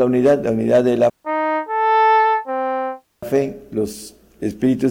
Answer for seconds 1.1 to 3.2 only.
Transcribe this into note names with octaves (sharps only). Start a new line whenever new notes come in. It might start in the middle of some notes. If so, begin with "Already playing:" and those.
D#4
A4
C4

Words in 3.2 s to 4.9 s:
fe, los espíritus